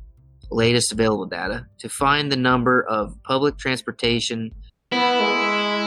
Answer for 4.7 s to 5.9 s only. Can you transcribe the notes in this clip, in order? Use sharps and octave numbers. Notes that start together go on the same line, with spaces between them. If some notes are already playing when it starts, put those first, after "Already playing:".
B3 E4
G#3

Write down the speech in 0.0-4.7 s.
latest available data, to find the number of public transportation